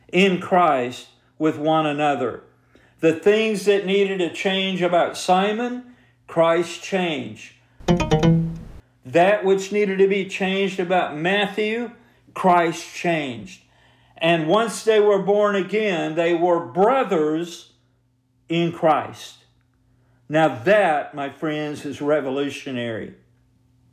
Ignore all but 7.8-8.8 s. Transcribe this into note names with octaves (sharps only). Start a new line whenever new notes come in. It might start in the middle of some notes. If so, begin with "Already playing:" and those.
F3
D#4
D#3
E3